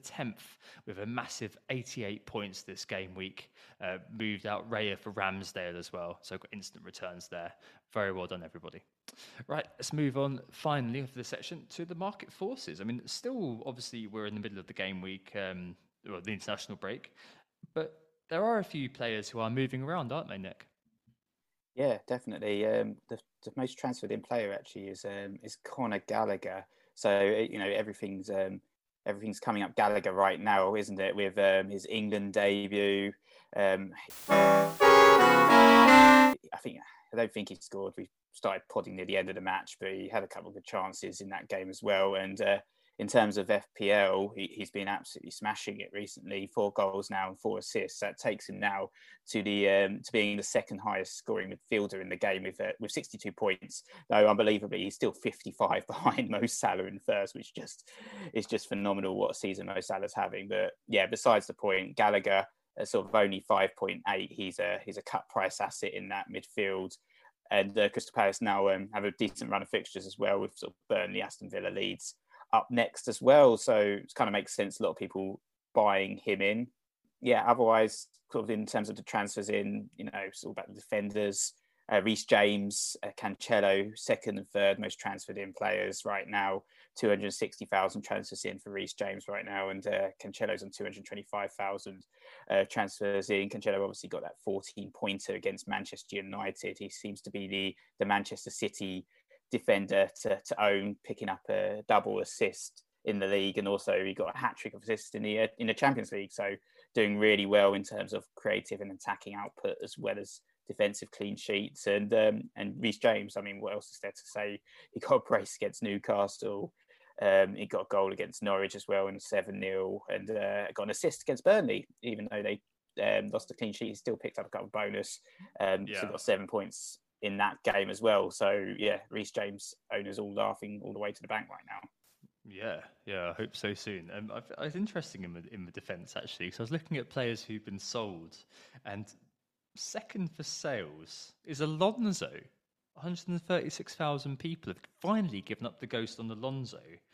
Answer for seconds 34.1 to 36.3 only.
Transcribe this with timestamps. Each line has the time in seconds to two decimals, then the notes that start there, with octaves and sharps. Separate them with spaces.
34.29 E3 G3 C#4
34.80 C#4 G4 G#4 A#4 B4 C#5
35.18 C#3 F3 B3 F#4
35.49 A#3 C#4 E4
35.86 C4 D4